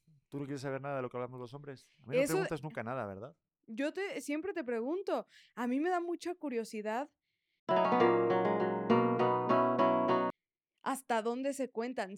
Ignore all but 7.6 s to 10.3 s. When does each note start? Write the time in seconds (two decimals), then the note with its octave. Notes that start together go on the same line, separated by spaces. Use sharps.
7.69 F#3 E4
7.76 D#4
7.85 C#4
7.92 B3
8.00 A#2 A#3
8.30 F#3
8.45 G#3
8.60 F#3
8.90 B2 A#3
9.19 B2 B3 D#4
9.49 B2 C#4 E4
9.79 F#3 C#4 E4
10.08 F#3 D#4 F#4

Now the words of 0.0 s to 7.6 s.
¿Tú no quieres saber nada de lo que hablamos los hombres? A mí no Eso- preguntas nunca nada, ¿verdad? Yo te siempre te pregunto, a mí me da mucha curiosidad